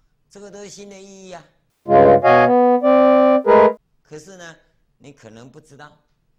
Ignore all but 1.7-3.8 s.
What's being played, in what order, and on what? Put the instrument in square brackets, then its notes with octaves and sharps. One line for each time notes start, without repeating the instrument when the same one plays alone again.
[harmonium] G2 C#3 G#3 F4
B2 F#4 C#5 D#5 F5 G#5
B3
C4 D5
G#3 A3 G#4 A#4 B4